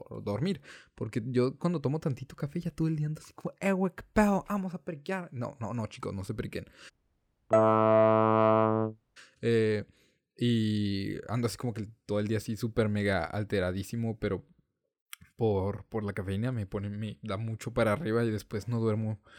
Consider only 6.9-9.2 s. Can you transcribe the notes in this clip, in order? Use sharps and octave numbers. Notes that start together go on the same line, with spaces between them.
A2 E5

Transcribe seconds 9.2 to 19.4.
Eh, y ando así como que todo el día así súper mega alteradísimo, pero por, por la cafeína me pone, me da mucho para arriba y después no duermo.